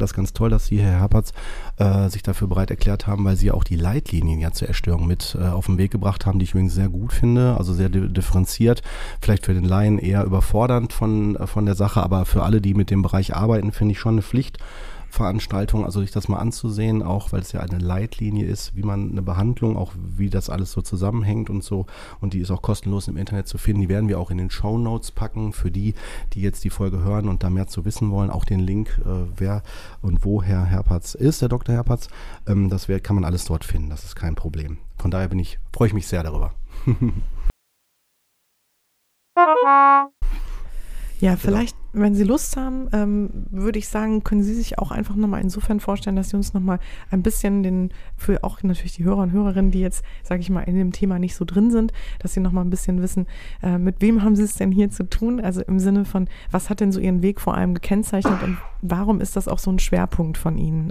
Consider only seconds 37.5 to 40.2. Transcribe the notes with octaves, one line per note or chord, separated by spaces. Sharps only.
F4
D#4
B4
C#4